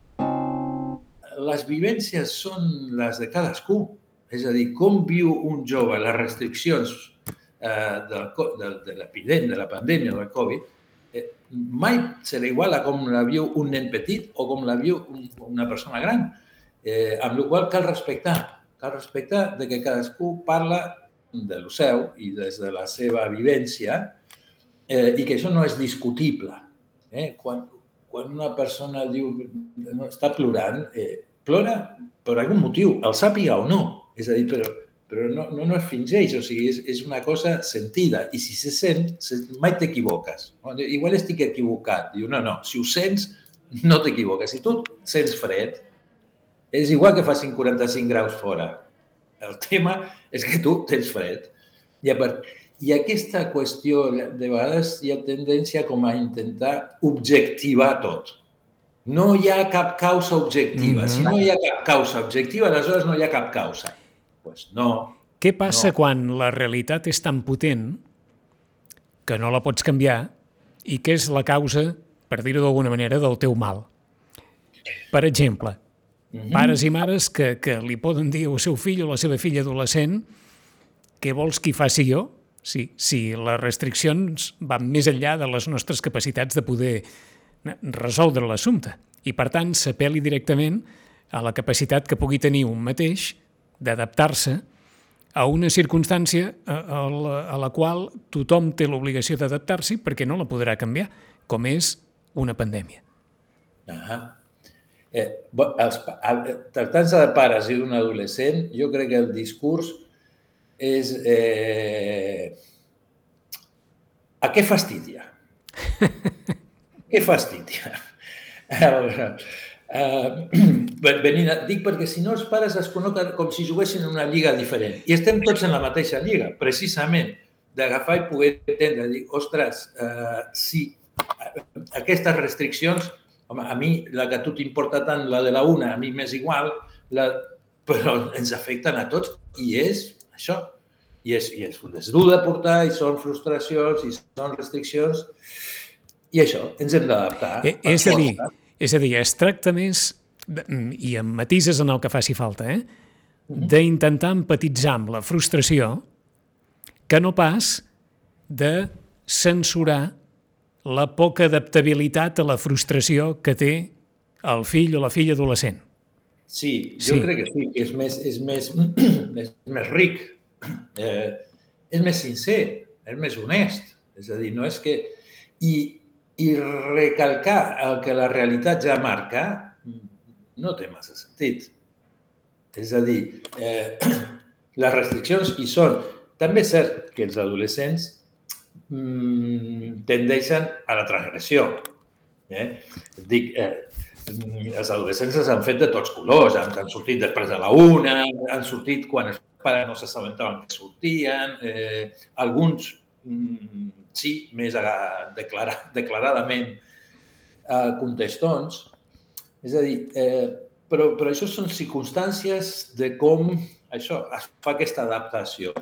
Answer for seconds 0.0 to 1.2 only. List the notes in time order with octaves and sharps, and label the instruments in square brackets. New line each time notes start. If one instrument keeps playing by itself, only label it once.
[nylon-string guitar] C#3 C4 D#4 F4 A5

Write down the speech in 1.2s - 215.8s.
les vivències són les de cadascú. És a dir, com viu un jove les restriccions eh, de, de, de l'epidèmia, de la pandèmia del Covid, eh, mai serà igual a com la viu un nen petit o com la viu un, una persona gran. Eh, amb la qual cal respectar. Cal respectar de que cadascú parla del seu i des de la seva vivència eh, i que això no és discutible. Eh? Quan, quan una persona diu no, està plorant, eh, plora per algun motiu, el sàpiga o no. És a dir, però, però no, no, no es fingeix, o sigui, és, és una cosa sentida. I si se sent, se, mai t'equivoques. Igual estic equivocat. Diu, no, no, si ho sents, no t'equivoques. Si tu sents fred, és igual que facin 45 graus fora el tema és que tu tens fred. I, a part, I aquesta qüestió, de vegades hi ha tendència com a intentar objectivar tot. No hi ha cap causa objectiva. Mm -hmm. Si no hi ha cap causa objectiva, aleshores no hi ha cap causa. Pues no. Què passa no. quan la realitat és tan potent que no la pots canviar i que és la causa, per dir-ho d'alguna manera, del teu mal? Per exemple, -huh. Mhm. Pares i mares que, que li poden dir al seu fill o a la seva filla adolescent què vols que hi faci jo? Si, si les restriccions van més enllà de les nostres capacitats de poder resoldre l'assumpte. I, per tant, s'apel·li directament a la capacitat que pugui tenir un mateix d'adaptar-se a una circumstància a, a, la, a la qual tothom té l'obligació d'adaptar-s'hi perquè no la podrà canviar, com és una pandèmia. -huh eh, els, tractant-se de pares i d'un adolescent, jo crec que el discurs és... Eh, a què fastidia? què fastidia? Uh, venint a, dic perquè si no els pares es connecten com si juguessin en una lliga diferent. I estem tots en la mateixa lliga, precisament, d'agafar i poder entendre, dir, ostres, uh, si aquestes restriccions home, a mi la que a tu t'importa tant, la de la una, a mi m'és igual, la... però ens afecten a tots i és això. I és, i és, és dur de portar i són frustracions i són restriccions i això, ens hem d'adaptar. Eh, és, a dir, és a dir, es tracta més, i em matises en el que faci falta, eh? Mhm. d'intentar empatitzar amb la frustració que no pas de censurar la poca adaptabilitat a la frustració que té el fill o la filla adolescent. Sí, jo sí. crec que sí, és més, és més, és més ric, eh, és més sincer, és més honest. És a dir, no és que... I, i recalcar el que la realitat ja marca no té massa sentit. És a dir, eh, les restriccions hi són. També és cert que els adolescents mm, tendeixen a la transgressió. Eh? Dic, eh, els adolescents s'han fet de tots colors, han, han sortit després de la una, han sortit quan els pares no s'assabentaven que sortien, eh, alguns sí, més declara, declaradament eh, contestons. És a dir, eh, però, però això són circumstàncies de com això es fa aquesta adaptació.